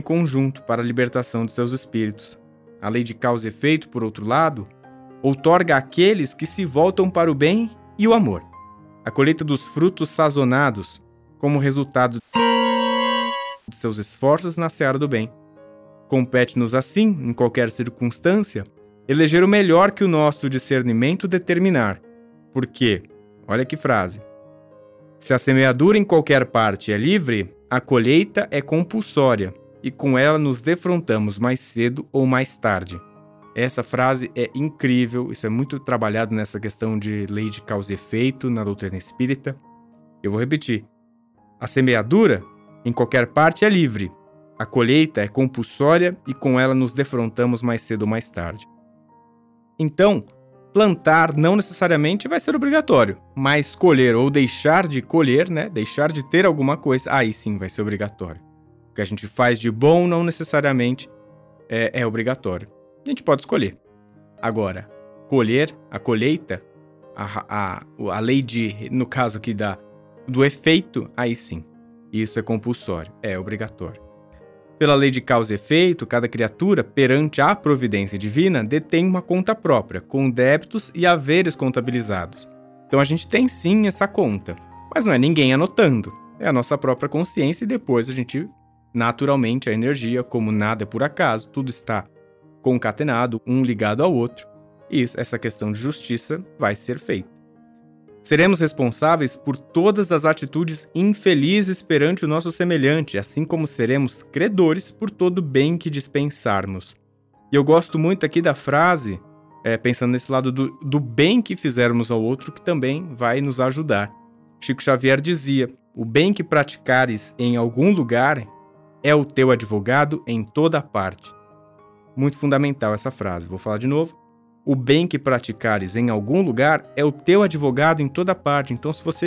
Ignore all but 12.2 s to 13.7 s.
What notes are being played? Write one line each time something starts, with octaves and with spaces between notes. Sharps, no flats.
A#3 A#4 C5 C#5 A#5 B5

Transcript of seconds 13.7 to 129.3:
de seus esforços na seara do bem. Compete-nos assim, em qualquer circunstância, eleger o melhor que o nosso discernimento determinar. Porque, olha que frase: se a semeadura em qualquer parte é livre, a colheita é compulsória, e com ela nos defrontamos mais cedo ou mais tarde. Essa frase é incrível, isso é muito trabalhado nessa questão de lei de causa e efeito na doutrina espírita. Eu vou repetir. A semeadura, em qualquer parte, é livre. A colheita é compulsória e com ela nos defrontamos mais cedo ou mais tarde. Então, plantar não necessariamente vai ser obrigatório, mas colher ou deixar de colher, né, deixar de ter alguma coisa, aí sim vai ser obrigatório. O que a gente faz de bom não necessariamente é, é obrigatório a gente pode escolher. Agora, colher, a colheita, a, a, a lei de, no caso aqui da, do efeito, aí sim. Isso é compulsório, é obrigatório. Pela lei de causa e efeito, cada criatura, perante a providência divina, detém uma conta própria, com débitos e haveres contabilizados. Então a gente tem sim essa conta, mas não é ninguém anotando, é a nossa própria consciência e depois a gente naturalmente a energia, como nada é por acaso, tudo está concatenado, um ligado ao outro, e essa questão de justiça vai ser feita. Seremos responsáveis por todas as atitudes infelizes perante o nosso semelhante, assim como seremos credores por todo o bem que dispensarmos. E eu gosto muito aqui da frase, é, pensando nesse lado do, do bem que fizermos ao outro, que também vai nos ajudar. Chico Xavier dizia: O bem que praticares em algum lugar é o teu advogado em toda parte. Muito fundamental essa frase, vou falar de novo. O bem que praticares em algum lugar é o teu advogado em toda parte. Então, se você